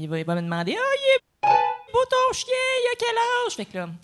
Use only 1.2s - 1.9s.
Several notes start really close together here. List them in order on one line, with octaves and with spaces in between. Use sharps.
G#5 A5 B4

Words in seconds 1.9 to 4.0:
est beau ton chien, il a quel âge? Fait que là,